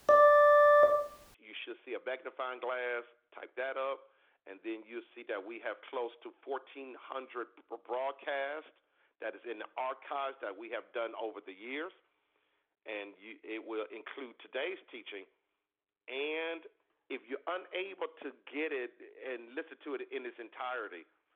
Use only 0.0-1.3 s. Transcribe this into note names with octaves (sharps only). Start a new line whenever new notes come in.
D5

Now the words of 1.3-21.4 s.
You should see a magnifying glass. Type that up and then you'll see that we have close to 1,400 broadcasts that is in the archives that we have done over the years, and you, it will include today's teaching. And if you're unable to get it and listen to it in its entirety,